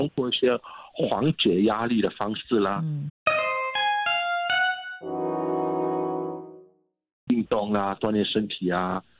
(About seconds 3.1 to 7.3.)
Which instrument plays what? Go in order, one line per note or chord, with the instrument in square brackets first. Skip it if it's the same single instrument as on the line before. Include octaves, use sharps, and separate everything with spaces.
[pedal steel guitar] D#5
C5
G#5
F5
F#5
[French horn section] F#2 E3 D#4 F#4